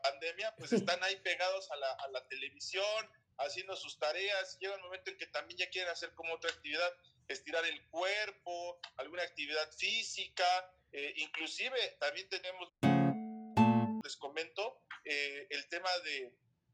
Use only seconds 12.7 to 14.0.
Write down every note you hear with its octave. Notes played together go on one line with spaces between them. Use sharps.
C#3 F3 A3 F#5
A#2 A3 A5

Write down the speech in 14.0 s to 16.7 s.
les comento, eh, el tema de